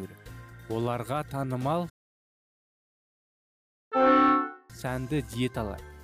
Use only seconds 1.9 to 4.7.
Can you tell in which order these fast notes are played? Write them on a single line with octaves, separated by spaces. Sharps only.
A4 C4 F#4 D4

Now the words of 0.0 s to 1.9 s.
керек. Оларға танымал